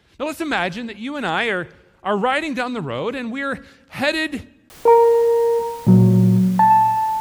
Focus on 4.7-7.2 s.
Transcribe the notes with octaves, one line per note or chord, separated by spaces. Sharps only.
A#4 A#5
A#2 F#3
A5